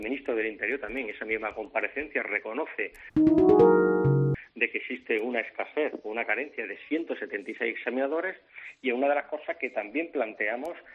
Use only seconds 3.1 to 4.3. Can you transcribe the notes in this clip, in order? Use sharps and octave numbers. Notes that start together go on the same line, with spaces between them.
D#4
E4
F#4
G#4
F#3 A#4
C#3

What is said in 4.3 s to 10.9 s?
de que existe una escasez o una carencia de 176 examinadores y una de las cosas que también planteamos